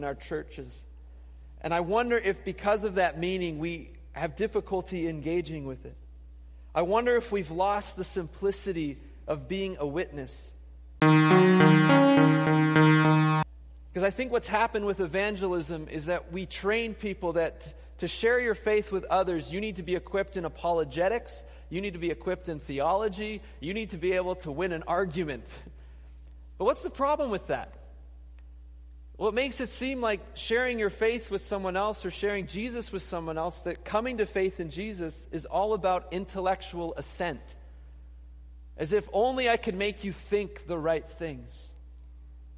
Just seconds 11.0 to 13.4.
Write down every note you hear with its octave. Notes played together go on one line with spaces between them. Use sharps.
D#3
F#3
D#3
C#4
D#3
D#3
D#3
D#3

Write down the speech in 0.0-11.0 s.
our churches. And I wonder if because of that meaning, we have difficulty engaging with it. I wonder if we've lost the simplicity of being a witness.